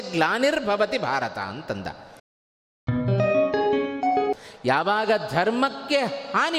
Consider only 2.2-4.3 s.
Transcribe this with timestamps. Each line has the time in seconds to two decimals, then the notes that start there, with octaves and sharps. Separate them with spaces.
2.88 B2
3.08 G3
3.20 D#5
3.35 C#4
3.54 G#4
3.73 C#4
4.03 F#5
4.17 G#4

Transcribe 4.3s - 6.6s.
ಯಾವಾಗ ಧರ್ಮಕ್ಕೆ ಹಾನಿ